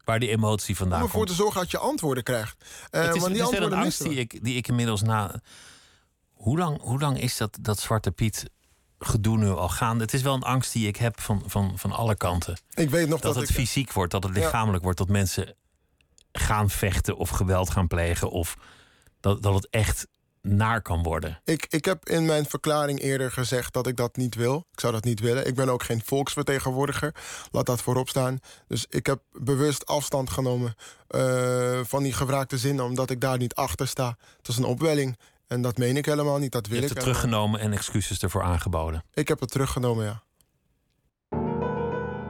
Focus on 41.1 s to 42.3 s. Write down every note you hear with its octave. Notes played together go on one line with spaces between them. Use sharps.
E1 D#2 D#3 F#3 A4
A#4
B4
A#4
B4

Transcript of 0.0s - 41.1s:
Waar die emotie vandaan Om ervoor komt. te zorgen dat je antwoorden krijgt. Eh, het is, want die het is wel een angst die ik, die ik inmiddels na... Hoe lang, hoe lang is dat, dat Zwarte Piet gedoe nu al gaande? Het is wel een angst die ik heb van, van, van alle kanten. Ik weet nog Dat dat, het ik... fysiek wordt, dat het Ja. lichamelijk wordt. Dat mensen gaan vechten of geweld gaan plegen. Of dat, dat het echt naar kan worden. Ik, ik heb in mijn verklaring eerder gezegd dat ik dat niet wil. Ik zou dat niet willen. Ik ben ook geen volksvertegenwoordiger. Laat dat voorop staan. Dus ik heb bewust afstand genomen eh, van die gevraagde zinnen, omdat ik daar niet achter sta. Het is een opwelling. En dat meen ik helemaal niet. Dat Je wil hebt ik. het helemaal teruggenomen en excuses ervoor aangeboden. Ik heb het teruggenomen, ja.